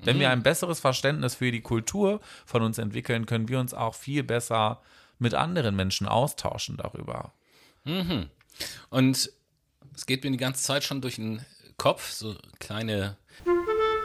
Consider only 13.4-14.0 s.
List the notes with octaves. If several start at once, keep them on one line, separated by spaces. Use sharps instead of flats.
F4
A4
A4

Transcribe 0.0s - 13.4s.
Wenn wir mhm. ein besseres Verständnis für die Kultur von uns entwickeln, können wir uns auch viel besser mit anderen Menschen austauschen darüber. Mhm. Und es geht mir die ganze Zeit schon durch den Kopf, so kleine